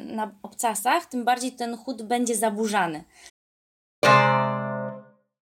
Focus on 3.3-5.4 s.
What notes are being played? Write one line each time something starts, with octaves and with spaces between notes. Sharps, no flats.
C3 G#3 C5 D5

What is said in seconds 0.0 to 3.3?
na obcasach, tym bardziej ten chód będzie zaburzany